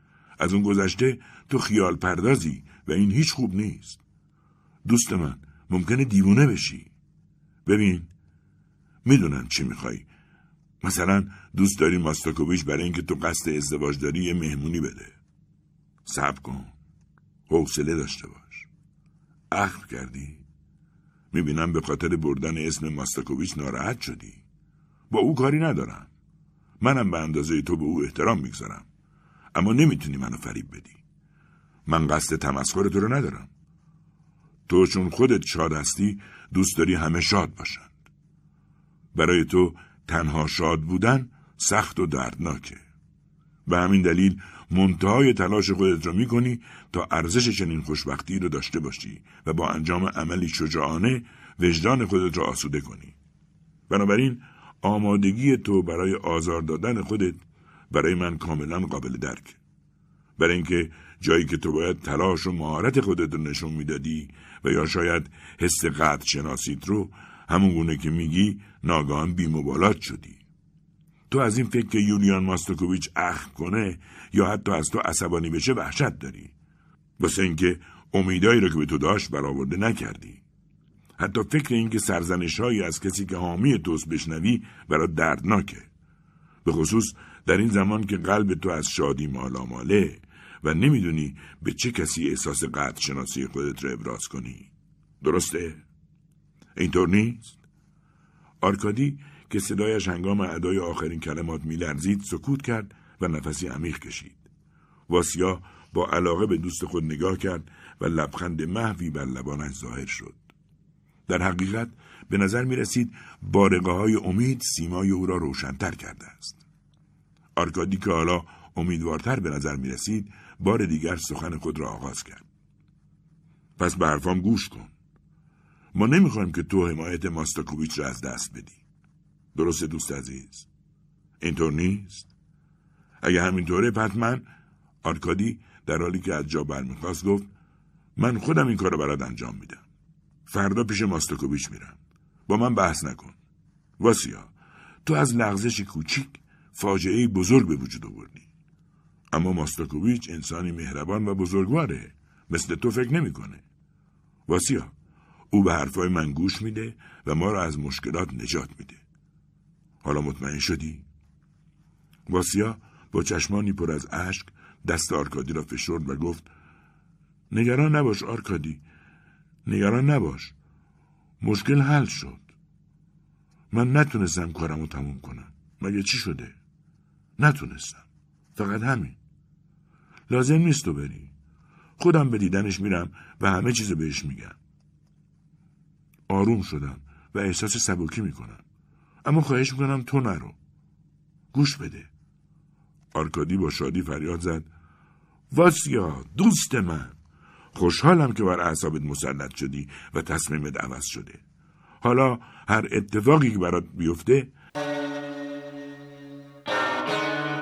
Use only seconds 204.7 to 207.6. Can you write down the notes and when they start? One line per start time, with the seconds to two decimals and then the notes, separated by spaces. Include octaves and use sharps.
204.75 C#3
206.68 G#2 B2 D4 D#4
207.07 D3 G#3 B3 D#4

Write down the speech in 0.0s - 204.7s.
از اون گذشته تو خیال پردازی و این هیچ خوب نیست. دوست من ممکنه دیوونه بشی. ببین می‌دونم چی می‌خوای. مثلا دوست داری ماستاکوویچ برای اینکه تو قصد ازدواج داری یه مهمونی بده. صبر کن. حوصله داشته باش. اخم کردی؟ می‌بینم به خاطر بردن اسم ماستاکوویچ ناراحت شدی. با او کاری ندارم. منم به اندازه تو به او احترام می‌گذارم. اما نمی‌تونی منو فریب بدی. من قصد تمسخر تو رو ندارم. تو چون خودت شاد هستی دوست داری همه شاد باشند. برای تو تنها شاد بودن سخت و دردناکه. به همین دلیل منتهای تلاش خودت را می‌کنی تا ارزش چنین خوشبختی رو داشته باشی و با انجام عملی شجاعانه وجدان خودت را آسوده کنی. بنابراین آمادگی تو برای آزار دادن خودت برای من کاملا قابل درک. برای اینکه جایی که تو باید تلاش و مهارت خودت رو نشون می‌دادی و یا شاید حس قدر شناسیت رو همون گونه که میگی ناگهان بیمبالات شدی. تو از این فکر که یولیان ماستوکوویچ اخ کنه یا حتی از تو عصبانی بشه وحشت داری واسه اینکه امیدایی رو که به تو داشت برآورده نکردی حتی فکر اینکه سرزنشهایی از کسی که حامی توست بشنوی برای دردناکه به خصوص در این زمان که قلب تو از شادی مالاماله و نمی‌دونی به چه کسی احساس قدر شناسی خودت را ابراز کنی درسته؟ اینطور نیست؟ آرکادی که صدایش هنگام ادای آخرین کلمات میلرزید سکوت کرد و نفسی عمیق کشید. واسیا با علاقه به دوست خود نگاه کرد و لبخند محوی بر لبانش ظاهر شد. در حقیقت به نظر می رسید بارقه های امید سیمای او را روشنتر کرده است. آرکادی که حالا امیدوارتر به نظر می رسید بار دیگر سخن خود را آغاز کرد. پس به حرفام گوش کن. ما نمی‌خوایم که تو حمایت ماستاکوویچ را از دست بدی. درست دوست عزیز؟ اینطور نیست؟ اگه همینطوره من آرکادی در حالی که از جا برمیخواست گفت من خودم این کار رو برات انجام میدم. فردا پیش ماستاکوویچ میرم. با من بحث نکن. واسیا تو از لغزش کوچیک فاجعه بزرگ به وجود آوردی. اما ماستاکوویچ انسانی مهربان و بزرگواره. مثل تو فکر نمی‌کنه. واسیا او به حرفای من گوش میده و ما را از مشکلات نجات میده. حالا مطمئن شدی؟ واسیا با چشمانی پر از اشک دست آرکادی را فشرد و گفت نگران نباش آرکادی نگران نباش. مشکل حل شد. من نتونستم کارمو تموم کنم. مگه چی شده؟ نتونستم. فقط همین. لازم نیست تو بری. خودم به دیدنش میرم و همه چیز بهش میگم. آروم شدم و احساس سبکی می‌کنم. اما خواهش می‌کنم تو نرو. گوش بده. آرکادی با شادی فریاد زد. واسیا دوست من. خوشحالم که بر اعصابت مسلط شدی و تصمیمت عوض شده. حالا هر اتفاقی که برات بیفته